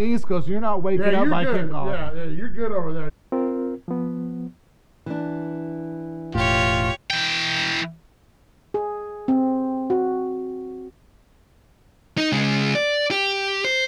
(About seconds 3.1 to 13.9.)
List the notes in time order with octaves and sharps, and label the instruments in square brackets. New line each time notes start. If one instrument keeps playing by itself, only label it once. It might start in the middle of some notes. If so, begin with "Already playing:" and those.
[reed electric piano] C4 F4 A#4
F3 B3
[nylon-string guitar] E3 D4
[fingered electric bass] E1 A2 [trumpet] F4 [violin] G4 C#5
[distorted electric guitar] E3 G5
[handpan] G#4
C4
F#4
[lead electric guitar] D#4
C#3 G#3
D5
G4
C5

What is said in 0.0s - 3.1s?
the East Coast, you're not waking yeah, up by good. kickoff. Yeah, yeah, you're good over there.